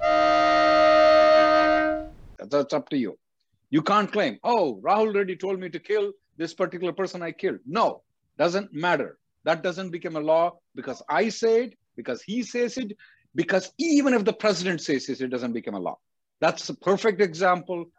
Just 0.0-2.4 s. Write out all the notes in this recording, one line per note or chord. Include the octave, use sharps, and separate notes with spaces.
D#4 D#5 F5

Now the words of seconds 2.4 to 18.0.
That's, that's up to you. You can't claim, oh, Rahul Reddy told me to kill this particular person I killed. No, doesn't matter. That doesn't become a law because I say it, because he says it, because even if the president says it, it doesn't become a law. That's a perfect example.